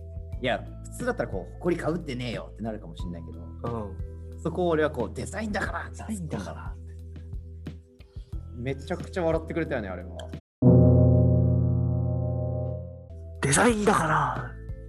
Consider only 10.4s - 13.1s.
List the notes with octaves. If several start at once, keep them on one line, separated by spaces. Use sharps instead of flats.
F2 B2